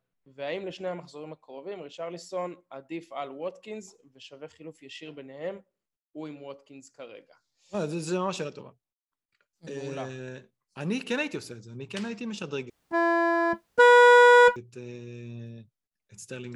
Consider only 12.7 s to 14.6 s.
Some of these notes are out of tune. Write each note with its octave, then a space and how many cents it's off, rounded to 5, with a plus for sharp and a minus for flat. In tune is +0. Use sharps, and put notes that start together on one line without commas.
E4 +40
B4 -25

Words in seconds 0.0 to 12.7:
והאם לשני המחזורים הקרובים רישרליסון עדיף על ווטקינס ושווה חילוף ישיר ביניהם, הוא עם ווטקינס כרגע. אה, זה, זה ממש שאלה טובה. מעולה. אה, אני כן הייתי עושה את זה, אני כן הייתי משדרג